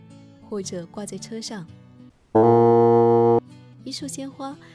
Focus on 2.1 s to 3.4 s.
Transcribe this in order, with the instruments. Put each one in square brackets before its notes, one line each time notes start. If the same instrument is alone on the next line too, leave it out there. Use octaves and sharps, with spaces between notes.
[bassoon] A2
A#2